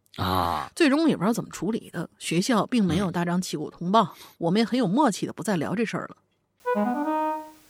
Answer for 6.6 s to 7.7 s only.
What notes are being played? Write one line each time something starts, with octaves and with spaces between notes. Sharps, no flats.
B4
G#3
B3
D4
D#4